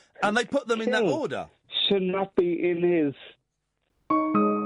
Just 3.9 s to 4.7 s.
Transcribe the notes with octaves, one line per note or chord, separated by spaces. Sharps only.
D#4 C#6
G#3 D#6